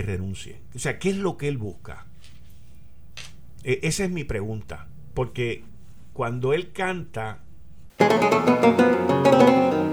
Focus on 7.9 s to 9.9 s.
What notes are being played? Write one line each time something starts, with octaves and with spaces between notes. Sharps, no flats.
E2 G#3
A3
F#3
G#3
E2 A3
B2 B3
F#2 A#3
F3 B3
F#2
C#3
F#2 C#4
C4
F#3 B3
C4
F#2
D#3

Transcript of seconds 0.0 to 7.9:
renuncie? O sea, ¿qué es lo que él busca? E, esa es mi pregunta. Porque cuando él canta